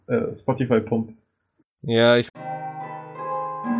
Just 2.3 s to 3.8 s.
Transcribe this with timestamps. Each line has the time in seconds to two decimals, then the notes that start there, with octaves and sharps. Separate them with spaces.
2.35 C3 D#3
2.80 A4 B4
3.15 G#4 C5
3.63 A2 A#3 B3 D4 D#4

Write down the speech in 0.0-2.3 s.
äh, Spotify pump. Ja, ich